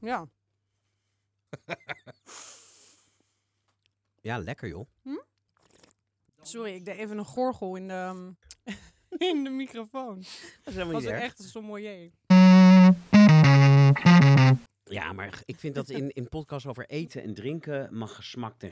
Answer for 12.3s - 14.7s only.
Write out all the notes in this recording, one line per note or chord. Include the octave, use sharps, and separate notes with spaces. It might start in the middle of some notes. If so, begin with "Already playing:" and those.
Already playing: F#3
G#3
D#3
C#3
F3
C#3
C3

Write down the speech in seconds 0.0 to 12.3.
Ja. Ja, lekker joh. Sorry, ik deed even een gorgel in de, in de microfoon. Dat is helemaal was niet erg. echt een sommelier.